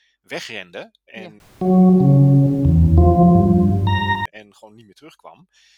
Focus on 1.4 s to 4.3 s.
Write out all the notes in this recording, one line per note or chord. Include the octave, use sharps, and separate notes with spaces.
F#3
C#3
E2
F3
G2
A#5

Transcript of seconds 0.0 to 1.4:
wegrende en, ja.